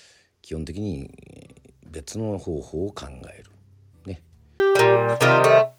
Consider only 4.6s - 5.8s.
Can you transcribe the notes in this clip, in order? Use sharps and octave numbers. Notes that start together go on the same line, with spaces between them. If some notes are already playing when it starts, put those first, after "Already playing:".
Already playing: G4
A#2 G3
C3 D#3 G3 F4
A3